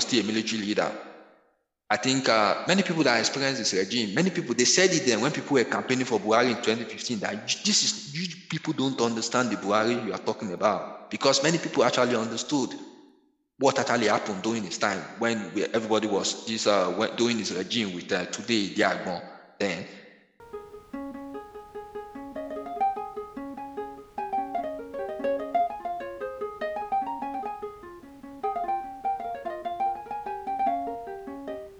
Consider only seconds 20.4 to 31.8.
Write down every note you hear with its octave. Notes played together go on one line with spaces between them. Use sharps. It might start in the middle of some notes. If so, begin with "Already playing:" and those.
Already playing: A#4
G#4
G#4
C#4
C#4
G#4
G#4
G#4
G#4
C#4
C#4 D#5
D#5
G#4
F5
G#4 G5
G#4 G#5
G#4
C#4
C#4 G#5
G#4
G#4
G4 G#5
C#4 G5
C#4 F5
D#5
A#4
G4 C#5
D#5
C#4 C#5
G#4 D#5
F5
G#4
G#5
F4
F5
F4 C#5
G#4 C5
G#4
G#4 D#5
G#4 G#5
G5
C#4 A#5
C#4 G#5
G5
G#4 G#5
G#4
F4
C#4
C#4
G#4 G5
F5
F4 G5
C#4
A#4 G5
A#4 F5
C#5
F4 D#5 F5
F4 F5
G5
A#4
G#5
A#4 G#5
G4 G#5
C#4 G5
G5
C#4 F5
A#4
G4
C#4
G4 D#5